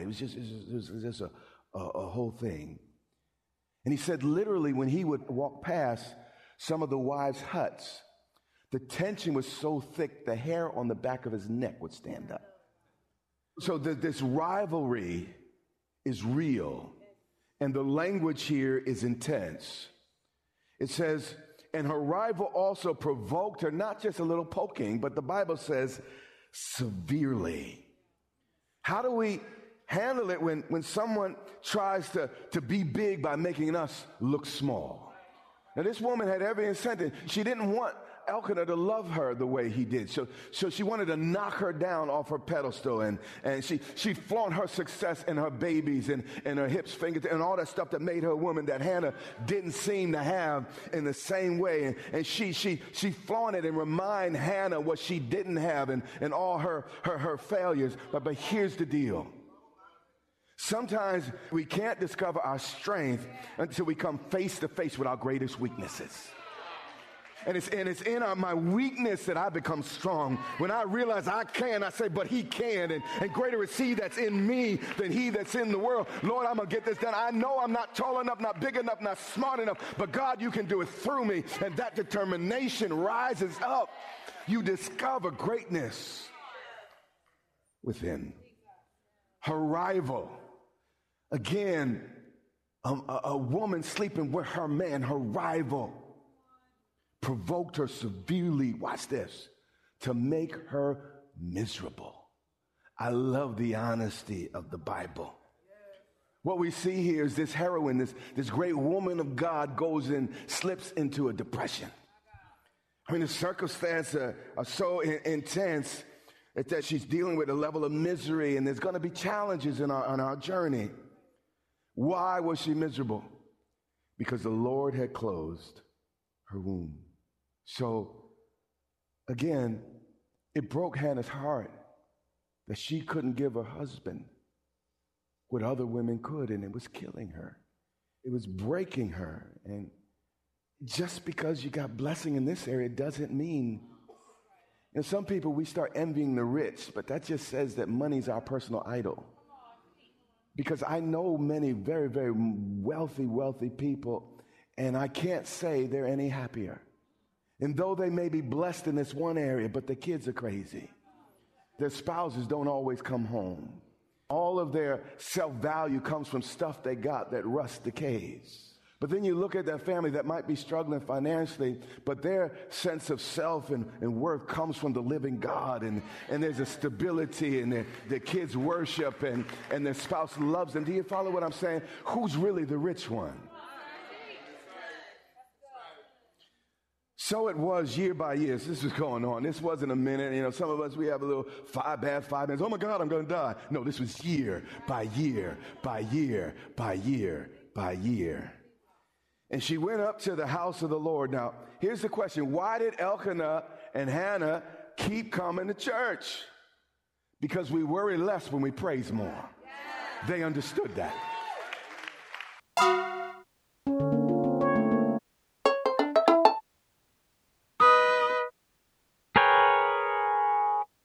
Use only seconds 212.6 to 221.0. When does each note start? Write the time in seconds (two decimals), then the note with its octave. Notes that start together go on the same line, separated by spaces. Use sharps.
212.77 F#4 F5 A#5 B5 D#6
213.87 C#4
214.00 D3
214.12 A#3
214.29 F4
214.44 C4
214.61 C#5
214.76 A3
214.91 A#3
215.66 C#5
215.86 C5
215.99 D4
216.16 E5
216.28 E4
216.45 A5
217.80 B4 D#5 D#6
219.36 G#4 A#4 B4 C#5 G5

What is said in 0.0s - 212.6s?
It was just, it was, just a, a, a whole thing. And he said, literally, when he would walk past some of the wives' huts, the tension was so thick, the hair on the back of his neck would stand up. So the, this rivalry is real, and the language here is intense. It says, and her rival also provoked her, not just a little poking, but the Bible says severely. How do we handle it when, when someone tries to, to be big by making us look small? Now, this woman had every incentive. She didn't want Elkanah to love her the way he did. So, so she wanted to knock her down off her pedestal and, and she, she flaunt her success and her babies and, and her hips, fingers, and all that stuff that made her a woman that Hannah didn't seem to have in the same way. And, and she, she, she flaunted and remind Hannah what she didn't have and, and all her, her, her failures. But, but here's the deal. Sometimes we can't discover our strength until we come face to face with our greatest weaknesses. And it's, and it's in our, my weakness that I become strong. When I realize I can, I say, but he can. And, and greater is he that's in me than he that's in the world. Lord, I'm going to get this done. I know I'm not tall enough, not big enough, not smart enough, but God, you can do it through me. And that determination rises up. You discover greatness within. Her rival. Again, a, a woman sleeping with her man, her rival provoked her severely, watch this, to make her miserable. I love the honesty of the Bible. What we see here is this heroine, this, this great woman of God goes and slips into a depression. I mean, the circumstances are, are so in, intense that she's dealing with a level of misery and there's going to be challenges in our, on our journey. Why was she miserable? Because the Lord had closed her womb. So, again, it broke Hannah's heart that she couldn't give her husband what other women could, and it was killing her. It was breaking her. And just because you got blessing in this area doesn't mean. Know, some people, we start envying the rich, but that just says that money's our personal idol. Because I know many very, very wealthy, wealthy people, and I can't say they're any happier. And though they may be blessed in this one area, but the kids are crazy. Their spouses don't always come home. All of their self value comes from stuff they got that rust decays. But then you look at that family that might be struggling financially, but their sense of self and, and worth comes from the living God. And, and there's a stability, and their kids worship, and, and their spouse loves them. Do you follow what I'm saying? Who's really the rich one? So it was year by year. This was going on. This wasn't a minute. You know, some of us, we have a little five bad five minutes. Oh my God, I'm going to die. No, this was year by year, by year, by year, by year. And she went up to the house of the Lord. Now, here's the question Why did Elkanah and Hannah keep coming to church? Because we worry less when we praise more. They understood that.